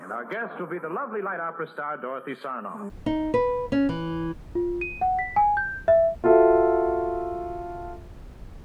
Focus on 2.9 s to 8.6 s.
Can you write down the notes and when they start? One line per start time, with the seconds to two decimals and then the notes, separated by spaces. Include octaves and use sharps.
3.06 D#4
3.34 B4
3.72 C#4
3.89 E3
4.55 F4
4.81 D#7
5.01 F#5
5.19 B6
5.36 G#5
5.57 G6
5.88 E5
6.24 F4 F#4 A4 E5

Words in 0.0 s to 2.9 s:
And our guest will be the lovely light opera star, Dorothy Sarnoff.